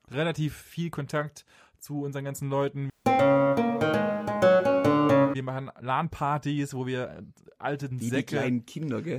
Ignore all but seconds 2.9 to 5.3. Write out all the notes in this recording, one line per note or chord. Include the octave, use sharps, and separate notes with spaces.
C4
C#3
A#3
D#3
G#3
G#3
F#3
C#4
D3
C#3